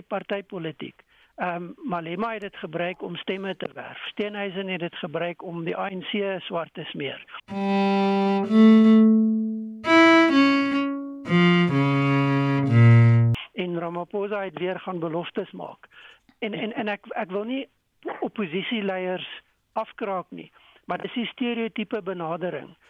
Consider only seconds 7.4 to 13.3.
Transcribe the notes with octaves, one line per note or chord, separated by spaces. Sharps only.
G3
A3
E4
C#4
F3
C#3
A#2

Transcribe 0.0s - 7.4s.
partytetiek. Ehm um, Malema het dit gebruik om stemme te werf. Steenhuisen het dit gebruik om die ANC swart te smeer